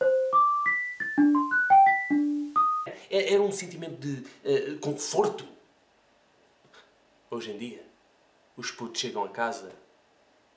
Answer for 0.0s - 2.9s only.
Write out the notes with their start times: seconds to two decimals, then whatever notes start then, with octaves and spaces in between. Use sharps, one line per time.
0.01 C5
0.33 D6
0.66 B6
1.00 A6
1.18 D4
1.35 C6
1.51 F#6
1.70 G5
1.86 B6
2.10 D4
2.56 D#6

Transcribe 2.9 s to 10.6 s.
é- era um sentimento de eh, conforto. Hoje em dia, os putos chegam a casa.